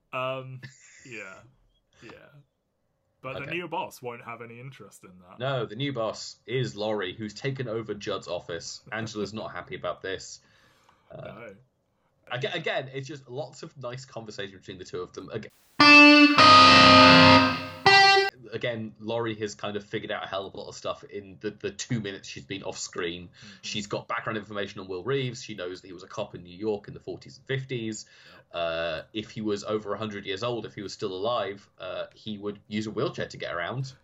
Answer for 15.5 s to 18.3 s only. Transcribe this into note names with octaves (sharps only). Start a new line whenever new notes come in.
D4
C4 D#5
G4